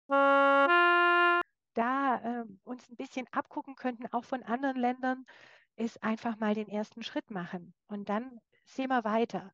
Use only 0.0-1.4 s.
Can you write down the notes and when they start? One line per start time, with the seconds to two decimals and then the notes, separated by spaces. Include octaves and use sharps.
0.11 C#4
0.67 F4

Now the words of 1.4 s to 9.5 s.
da äh, uns ein bisschen abgucken könnten, auch von anderen Ländern, ist einfach mal den ersten Schritt machen und dann sehen wir weiter.